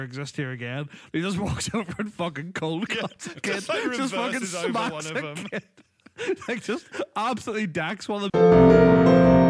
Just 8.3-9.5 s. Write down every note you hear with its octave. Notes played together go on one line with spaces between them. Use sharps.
F3 A4
C2
C2 A#4
A#2
F3 C5
C2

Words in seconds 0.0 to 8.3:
exist here again. He just walks over and fucking cold cuts a kid. just, like, reverses over smacks one of a them. Kid. like just absolutely decks one of